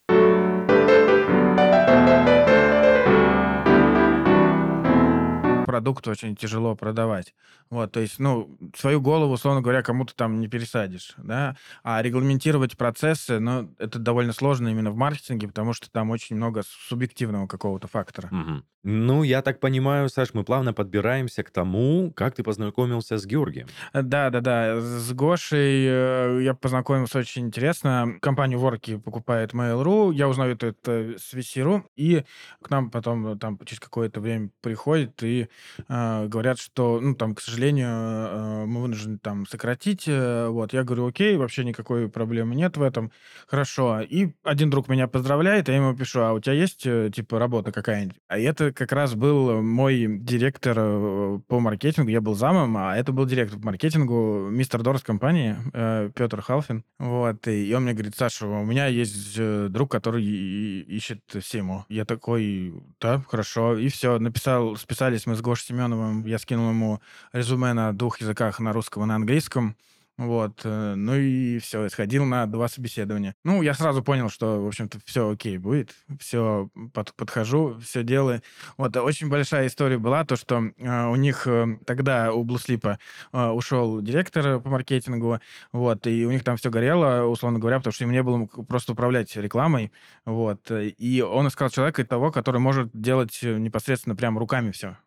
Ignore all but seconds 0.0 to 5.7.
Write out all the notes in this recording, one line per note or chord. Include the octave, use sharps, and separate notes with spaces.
G2 F#3 A3 F#4 A4
G2 D3 A3 G4 B4
A4 C5
G4 B4
G2 D3 F#3 B3
D5 F#5
E5 G5
E2 B2 A3 C5 E5
C5 E5
B4 D5
D2 D3 A3 A4 C5
D5
C5
B4
D2 C3 G3 F#4 A4
D2 D3 G3 B3 E4 G4
E4 G4
C2 C3 E3 G3 D4 F#4
E2 B2 A3 C4 E4
B2 F#3 B3 D4 F#4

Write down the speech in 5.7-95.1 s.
продукт очень тяжело продавать. Вот, то есть, ну, свою голову, условно говоря, кому-то там не пересадишь, да, а регламентировать процессы, ну, это довольно сложно именно в маркетинге, потому что там очень много субъективного какого-то фактора. Угу. Ну, я так понимаю, Саш, мы плавно подбираемся к тому, как ты познакомился с Георгием. Да, да, да. С Гошей э, я познакомился очень интересно. Компанию Ворки покупает Mail.ru. Я узнаю это, это с VC.ru. И к нам потом э, там через какое-то время приходят и э, говорят, что, ну, там, к сожалению, э, мы вынуждены там сократить. Э, вот, я говорю, окей, вообще никакой проблемы нет в этом. Хорошо. И один друг меня поздравляет, а я ему пишу, а у тебя есть, типа, работа какая-нибудь? А это как раз был мой директор э, по маркетингу, я был замом, а это был директор по маркетингу мистер Дорс компании, э, Петр Халфин. Вот, и он мне говорит, Саша, у меня есть э, друг, который ищет Симу. Я такой, да, хорошо. И все, написал, списались мы с Гошей Семеновым, я скинул ему резюме на двух языках, на русском и на английском. Вот. Э, ну и все, сходил на два собеседования. Ну, я сразу понял, что, в общем-то, все окей будет. Все под, подхожу, все делаю. Вот. Очень большая история была, то, что э, у них э, тогда, у Блуслипа, э, ушел директор по маркетингу, вот, и у них там все горело, условно говоря, потому что им не было просто управлять рекламой, вот. И он искал человека того, который может делать непосредственно прям руками все